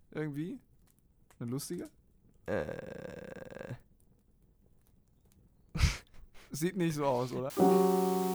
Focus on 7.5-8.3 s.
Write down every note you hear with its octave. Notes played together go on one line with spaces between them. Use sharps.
F#3 C#4 G4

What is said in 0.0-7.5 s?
Irgendwie? Eine lustige? Äh. Sieht nicht so aus, oder?